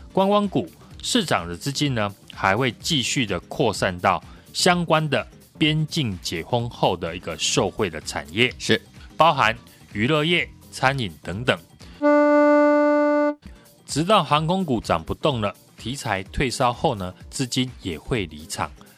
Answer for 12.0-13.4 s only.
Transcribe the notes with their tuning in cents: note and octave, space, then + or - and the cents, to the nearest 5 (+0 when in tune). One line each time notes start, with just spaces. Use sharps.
D4 +5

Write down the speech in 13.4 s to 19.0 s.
直到航空股涨不动了，题题材退烧后呢，资金也会离场。